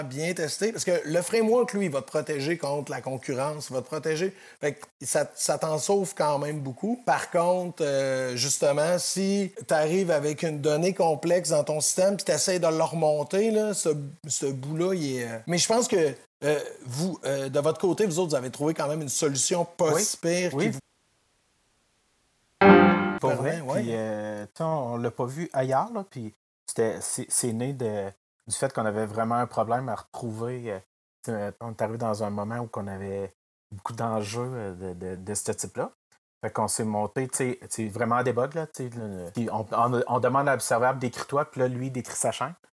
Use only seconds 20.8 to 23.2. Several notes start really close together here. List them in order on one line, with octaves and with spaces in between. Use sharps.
G3 G2 F3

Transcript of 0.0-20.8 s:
bien tester. Parce que le framework, lui, va te protéger contre la concurrence, va te protéger. Fait que ça, t'en sauve quand même beaucoup. Par contre, euh, justement, si tu arrives avec une donnée complexe dans ton système, puis tu de le remonter, là, ce, ce bout-là, il est... Euh, mais je pense que euh, vous, euh, de votre côté, vous autres, vous avez trouvé quand même une solution pas oui. pire oui, qui vous